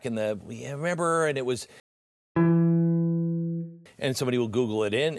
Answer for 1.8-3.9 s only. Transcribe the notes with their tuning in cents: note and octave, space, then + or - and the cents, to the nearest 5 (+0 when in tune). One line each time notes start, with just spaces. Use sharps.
E3 +25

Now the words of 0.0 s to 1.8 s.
in the remember and it was